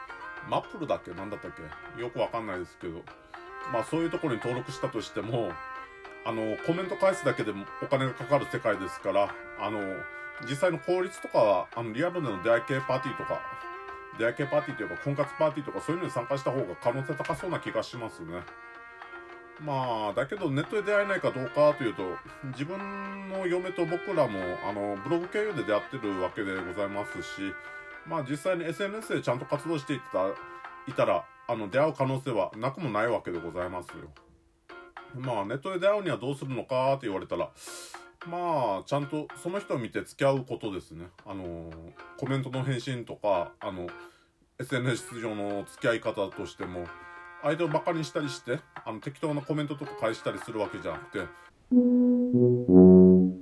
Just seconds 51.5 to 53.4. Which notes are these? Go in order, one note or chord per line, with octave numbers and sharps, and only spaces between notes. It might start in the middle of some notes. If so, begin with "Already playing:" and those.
B3
B2
F#2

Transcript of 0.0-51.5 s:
マップルだっけ？なんだったっけ？よくわかんないですけど、まあそういうところに登録したとしても、あの、コメント返すだけでもお金がかかる世界ですから、あの、実際の効率とかは、あの、リアルでの出会い系パーティーとか、出会い系パーティーというか婚活パーティーとかそういうのに参加した方が可能性高そうな気がしますね。まあ、だけどネットで出会えないかどうかというと、自分の嫁と僕らも、あの、ブログ経由で出会ってるわけでございますし、まあ実際に SNS でちゃんと活動していた、いたら、あの、出会う可能性はなくもないわけでございますよ。まあネットで出会うにはどうするのかって言われたら、まあ、ちゃんとその人を見て付き合うことですね。あの、コメントの返信とか、あの、SNS 上の付き合い方としても、相手を馬鹿にしたりして、あの、適当なコメントとか返したりするわけじゃなくて、